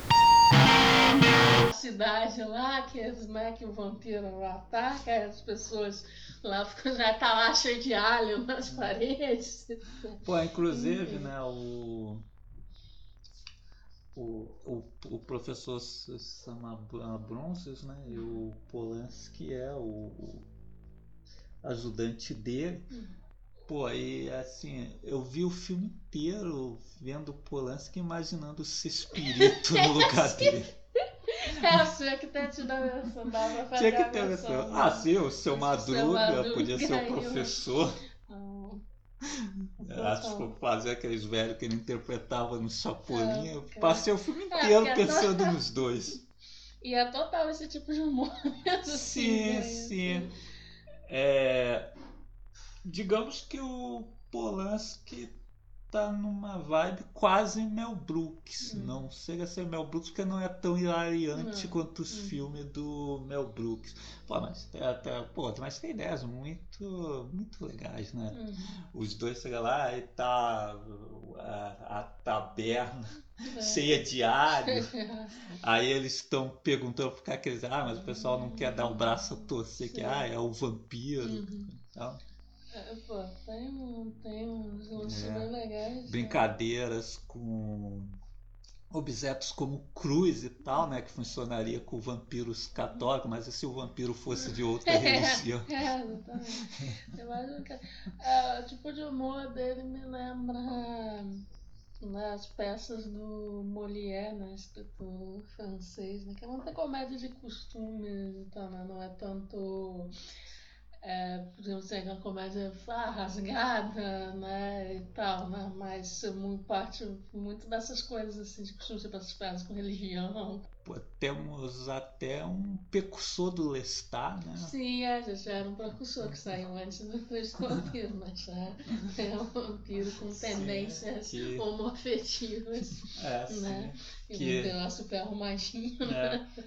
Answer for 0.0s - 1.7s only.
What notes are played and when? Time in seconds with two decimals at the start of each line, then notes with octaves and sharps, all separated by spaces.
0.11 A#5
0.51 C#2 C3
0.65 C4 A#4
1.22 B2 A#3